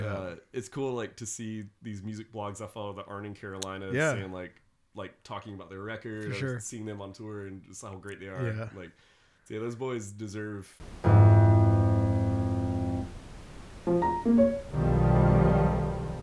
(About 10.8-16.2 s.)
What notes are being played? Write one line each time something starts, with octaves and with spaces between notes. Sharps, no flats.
F2 G#2 E3 F3
F3
A#5
A#3
C#5
B1 G2 B2 D#3 F3 G3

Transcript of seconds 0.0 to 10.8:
uh, it's cool like to see these music blogs. I follow that aren't in Carolina, Yeah. saying like like talking about their record, sure. seeing them on tour, and just how great they are. Yeah. Like, yeah, those boys deserve.